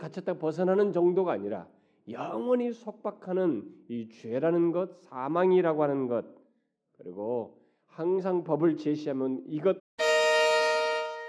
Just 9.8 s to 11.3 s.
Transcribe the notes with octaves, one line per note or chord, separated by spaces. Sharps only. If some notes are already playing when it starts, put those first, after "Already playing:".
A#4 D#5